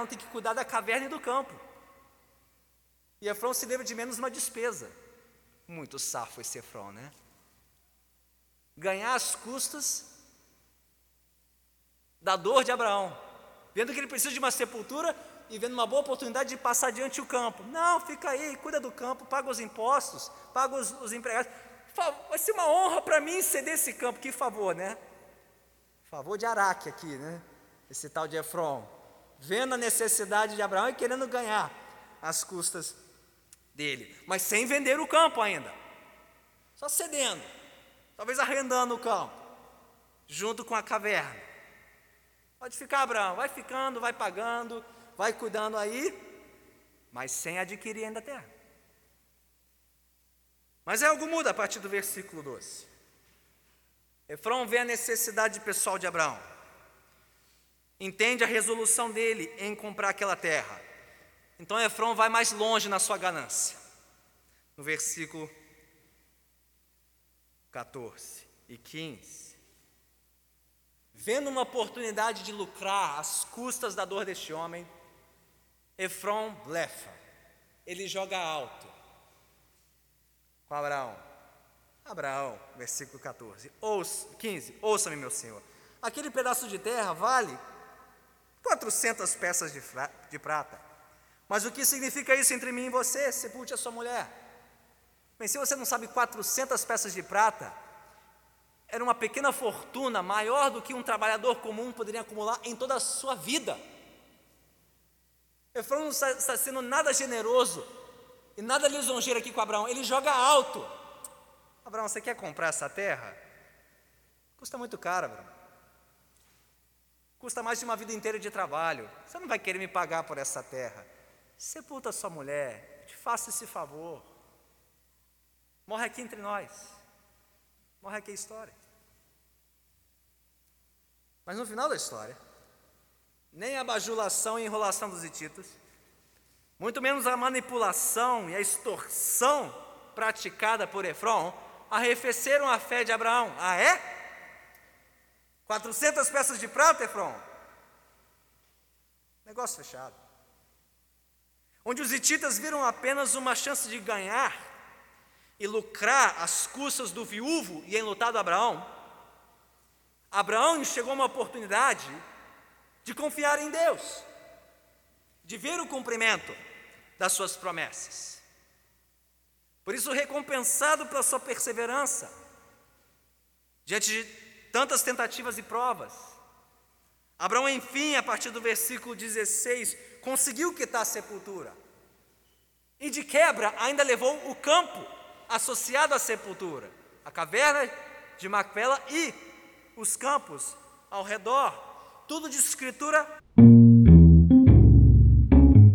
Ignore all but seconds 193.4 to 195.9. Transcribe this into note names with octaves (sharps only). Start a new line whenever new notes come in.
A#2 A#3
D#2 E3
C4
C2 F#2 A2 C#3
C#2 C4 C#4
G#2